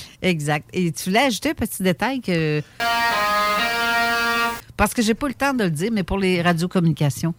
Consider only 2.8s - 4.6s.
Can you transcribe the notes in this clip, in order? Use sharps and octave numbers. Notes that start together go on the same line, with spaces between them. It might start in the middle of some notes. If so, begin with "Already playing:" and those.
Already playing: A#3
G#3
A#3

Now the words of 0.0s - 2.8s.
exact. Et tu voulais ajouter un petit détail que